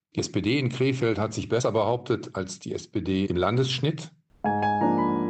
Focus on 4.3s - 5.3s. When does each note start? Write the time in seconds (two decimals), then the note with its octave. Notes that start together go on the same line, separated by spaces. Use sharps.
4.44 G#2 G#5
4.63 G#5
4.81 F3 A#3 D4 A#5
4.98 B5